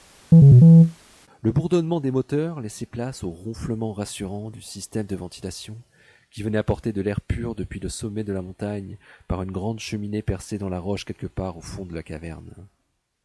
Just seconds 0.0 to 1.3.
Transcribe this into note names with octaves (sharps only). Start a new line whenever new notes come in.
E3
C#3
B2
E3